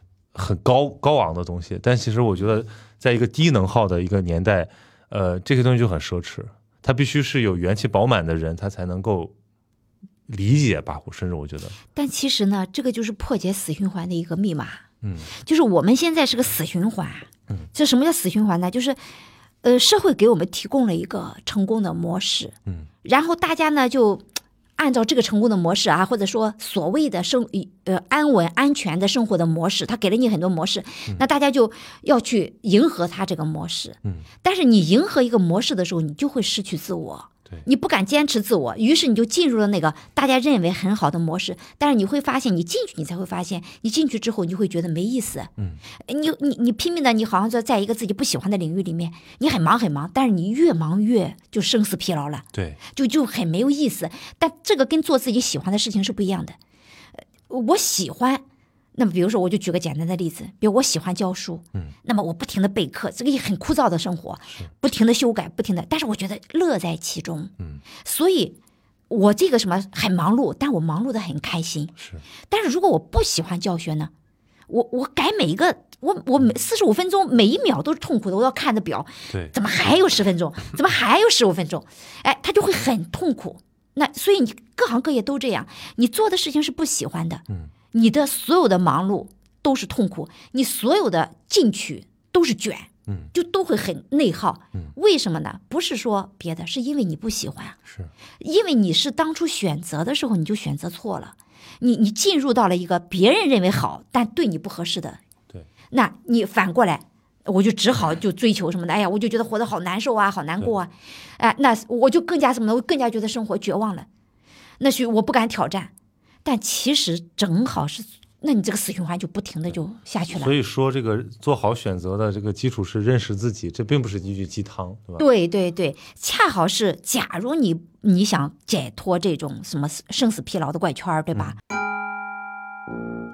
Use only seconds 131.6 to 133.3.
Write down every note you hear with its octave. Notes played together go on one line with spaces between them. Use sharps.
G#3 G5 G#5 B5 F6 D7
A#1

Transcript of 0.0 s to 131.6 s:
很高高昂的东西，但其实我觉得，在一个低能耗的一个年代，呃，这些东西就很奢侈，它必须是有元气饱满的人，他才能够理解吧，我甚至我觉得。但其实呢，这个就是破解死循环的一个密码。嗯，就是我们现在是个死循环。嗯，这什么叫死循环呢？就是，呃，社会给我们提供了一个成功的模式。嗯，然后大家呢就。按照这个成功的模式啊，或者说所谓的生呃安稳安全的生活的模式，他给了你很多模式，那大家就要去迎合他这个模式。嗯，但是你迎合一个模式的时候，你就会失去自我。你不敢坚持自我，于是你就进入了那个大家认为很好的模式。但是你会发现，你进去，你才会发现，你进去之后，你就会觉得没意思。嗯，你你你拼命的，你好像说在一个自己不喜欢的领域里面，你很忙很忙，但是你越忙越就生死疲劳了。对，就就很没有意思。但这个跟做自己喜欢的事情是不一样的。我喜欢。那么，比如说，我就举个简单的例子，比如我喜欢教书，嗯，那么我不停的备课，这个也很枯燥的生活，不停的修改，不停的，但是我觉得乐在其中，嗯，所以，我这个什么很忙碌，但我忙碌的很开心，是。但是如果我不喜欢教学呢，我我改每一个，我我每四十五分钟每一秒都是痛苦的，我要看着表，对，怎么还有十分钟？怎么还有十五分钟？哎，他就会很痛苦。那所以你各行各业都这样，你做的事情是不喜欢的，嗯。你的所有的忙碌都是痛苦，你所有的进取都是卷，嗯，就都会很内耗，嗯，为什么呢？不是说别的，是因为你不喜欢，是。因为你是当初选择的时候你就选择错了，你你进入到了一个别人认为好但对你不合适的，对，那你反过来，我就只好就追求什么的，哎呀，我就觉得活得好难受啊，好难过啊，哎，那我就更加什么呢？我更加觉得生活绝望了，那许我不敢挑战。但其实正好是，那你这个死循环就不停的就下去了。所以说，这个做好选择的这个基础是认识自己，这并不是一句鸡汤，对吧？对对对，恰好是，假如你你想解脱这种什么生死疲劳的怪圈，对吧？